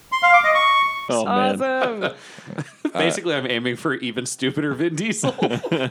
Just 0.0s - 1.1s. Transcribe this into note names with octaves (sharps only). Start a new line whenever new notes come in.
C6
F5
D6
D#5
C#6